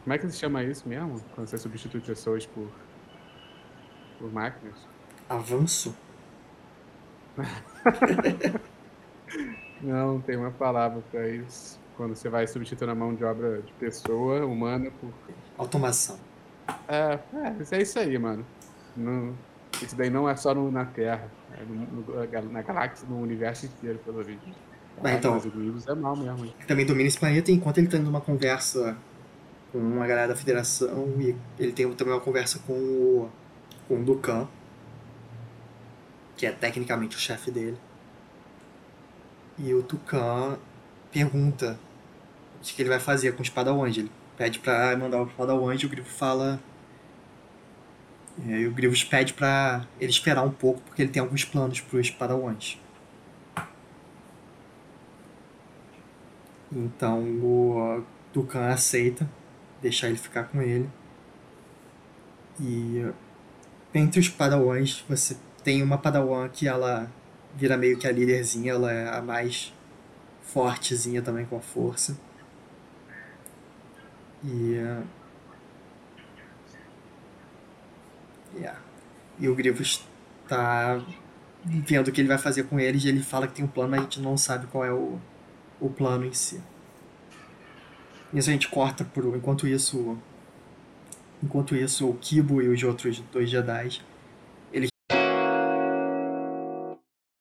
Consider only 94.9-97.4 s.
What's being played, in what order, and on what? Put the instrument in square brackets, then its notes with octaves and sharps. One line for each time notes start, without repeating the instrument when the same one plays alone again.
[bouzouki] E3 A#3 C#4 F#4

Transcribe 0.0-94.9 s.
Como é que se chama isso mesmo? Quando você substitui pessoas por. por máquinas? Avanço? Não, tem uma palavra pra isso. Quando você vai substituir a mão de obra de pessoa humana por. Automação. É, é, é isso aí, mano. Não- isso daí não é só no- na Terra. É no- no- na galáxia, no universo inteiro, pelo vídeo. Mas então- Mas o Grievous é mal mesmo, hein? também domina esse planeta, enquanto ele tá numa conversa com uma galera da federação, e ele tem também uma conversa com o, com o Dukan, que é tecnicamente o chefe dele. E o Tucan pergunta o que ele vai fazer com os Padawans. Ele pede pra mandar o Padawans e o Grivo fala. E o Grievous pede pra ele esperar um pouco, porque ele tem alguns planos pros Padawans. Então o Tucan aceita deixar ele ficar com ele. E entre os padawans, você tem uma padawan que ela vira meio que a líderzinha, ela é a mais fortezinha também com a força. E eh, yeah. E o Grievous tá vendo o que ele vai fazer com eles e ele fala que tem um plano, mas a gente não sabe qual é o, o plano em si. Isso a gente corta por. Enquanto isso, Enquanto isso, o Kibo e os outros dois Jedi, eles